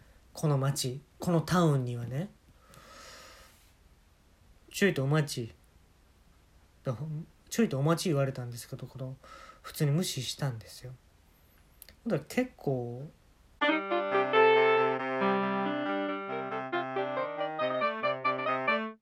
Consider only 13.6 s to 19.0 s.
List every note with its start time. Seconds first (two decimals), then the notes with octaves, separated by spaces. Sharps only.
13.62 D4
13.68 G3 D#4
13.90 D4 F4
14.12 C3 G4
14.34 C3 A4
14.55 C3
14.77 C3
14.99 C3
15.20 G3
15.42 C3
15.64 D4
15.85 G3
16.07 G3
16.29 C3 A#4
16.50 C3 A4
16.73 C3 F4
16.94 D4 G4
17.16 D#3 C5
17.38 D#3 D5
17.59 C3 D#5
17.71 D#5
17.81 A3 D5
18.03 C3 D5
18.25 C3 D5
18.37 D5
18.46 C3 D#5
18.68 A3 D5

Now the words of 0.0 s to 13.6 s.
この町このタウンにはね。ちょいとお待ち。ちょいとお待ち言われたんですけどこの普通に無視したんですよ。だから結構